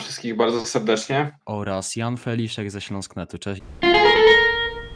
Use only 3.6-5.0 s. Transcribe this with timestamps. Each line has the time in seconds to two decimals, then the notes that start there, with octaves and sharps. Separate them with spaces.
3.83 F4
3.94 G#4
4.05 A#4
4.16 A4
4.27 A#4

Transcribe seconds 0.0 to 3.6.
wszystkich bardzo serdecznie. Oraz Jan Feliszek ze Śląsknetu. Cześć